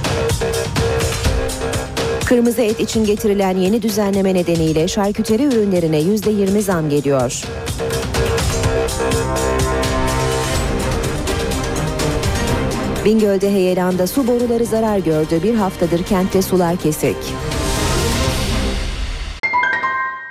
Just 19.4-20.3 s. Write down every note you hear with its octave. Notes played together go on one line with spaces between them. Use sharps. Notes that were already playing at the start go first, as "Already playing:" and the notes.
C7
B5
G6
A#6
C6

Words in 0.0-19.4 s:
Kırmızı et için getirilen yeni düzenleme nedeniyle şarküteri ürünlerine %20 zam geliyor. Bingöl'de heyelanda su boruları zarar gördü. Bir haftadır kentte sular kesik.